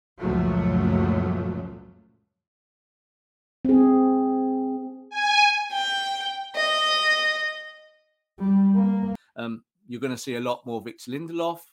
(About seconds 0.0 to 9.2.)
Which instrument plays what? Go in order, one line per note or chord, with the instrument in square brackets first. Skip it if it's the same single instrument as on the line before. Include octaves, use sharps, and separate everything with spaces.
[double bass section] C#2 F#2 A#2 F3 F#3 A3
[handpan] C4 G#4
[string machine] G#5
[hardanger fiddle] G5
D#5
[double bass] G3
A#3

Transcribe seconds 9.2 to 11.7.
Um, you're going to see a lot more Victor Lindelof.